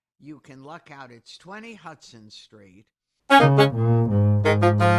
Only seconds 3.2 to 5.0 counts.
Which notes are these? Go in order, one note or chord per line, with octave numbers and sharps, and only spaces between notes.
C#4
C#3 A#3 D#4
G#3 C#4
A#2
G#2
G#2 D#3 G#3
F3
F3